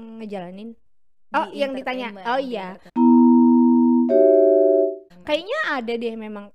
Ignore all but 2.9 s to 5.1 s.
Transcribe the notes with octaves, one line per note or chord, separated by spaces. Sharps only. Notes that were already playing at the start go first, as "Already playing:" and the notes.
B3 E4 A#5
D#4 F#4 G4 C#5 E5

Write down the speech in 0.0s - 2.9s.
ngejalanin Di Oh, yang ditanya. Oh di iya.